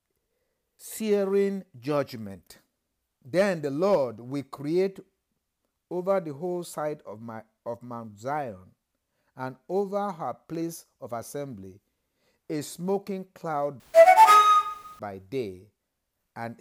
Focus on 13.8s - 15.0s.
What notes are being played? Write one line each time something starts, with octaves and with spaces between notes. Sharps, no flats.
E5
F#5
A5
D#6